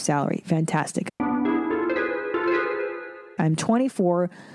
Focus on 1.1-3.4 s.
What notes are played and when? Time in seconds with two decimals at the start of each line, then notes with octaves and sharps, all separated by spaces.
1.20 B3 D4
1.45 E4 G#4
1.70 F4 A4
1.90 C5
1.96 G#4 B4
2.34 F4 A4
2.47 C5
2.52 G#4 B4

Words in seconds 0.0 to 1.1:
salary. Fantastic.